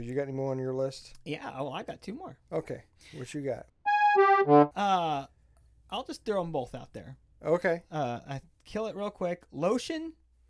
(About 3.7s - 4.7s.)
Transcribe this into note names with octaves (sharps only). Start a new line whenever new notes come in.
G#5
G4
D3